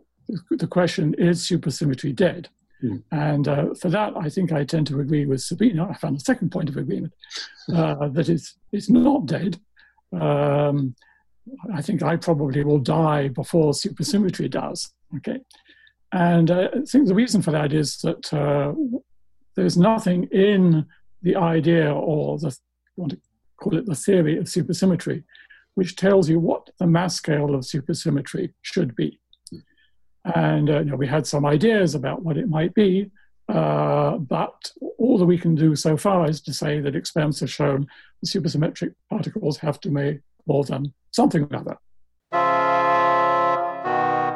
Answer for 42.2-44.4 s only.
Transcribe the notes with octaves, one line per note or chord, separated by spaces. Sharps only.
C#3 F3 F4 E5
B2 D#3 F#4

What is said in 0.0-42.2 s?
the question: Is supersymmetry dead? Mm. And uh, for that, I think I tend to agree with Sabina. I found a second point of agreement uh, that it's, it's not dead. Um, I think I probably will die before supersymmetry does. Okay, and uh, I think the reason for that is that uh, there's nothing in the idea or the you want to call it the theory of supersymmetry, which tells you what the mass scale of supersymmetry should be. And uh, you know, we had some ideas about what it might be, uh, but all that we can do so far is to say that experiments have shown supersymmetric particles have to make more than something like that,